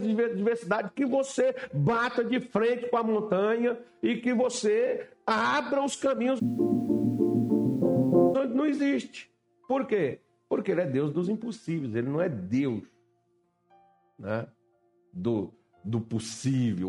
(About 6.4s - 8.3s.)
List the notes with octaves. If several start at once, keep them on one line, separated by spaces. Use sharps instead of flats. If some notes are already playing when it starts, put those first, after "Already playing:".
A#2
A3 D4 F4
A#2
A3 D4 F4
A#2
A3 D4 F4
A#2
A3 D4 F4
C3
F3 C4 F4 C5
C3
F3 C4 F4 C5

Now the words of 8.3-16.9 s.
onde não existe. Por quê? Porque ele é Deus dos impossíveis, ele não é Deus né, do, do possível.